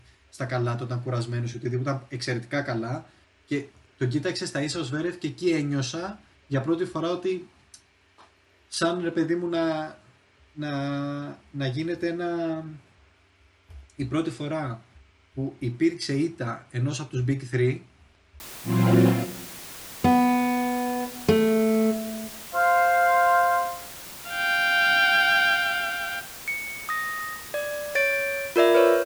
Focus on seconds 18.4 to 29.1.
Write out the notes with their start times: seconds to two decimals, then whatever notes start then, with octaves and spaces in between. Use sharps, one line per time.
18.63 A#2 E3 F#3 C4 F4
20.04 B3
21.28 A3
22.54 C5 F5
24.30 F5 G5
26.48 C#7
26.89 D#6 A#6
27.54 D5
27.95 C#5 A6 D7
28.56 F4 A#4 D5 E5
28.75 B4 C#5